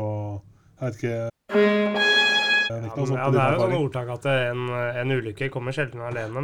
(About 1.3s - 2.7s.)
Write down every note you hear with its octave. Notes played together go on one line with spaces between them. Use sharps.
G#3
G#5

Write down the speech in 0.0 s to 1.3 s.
og jeg vet ikke,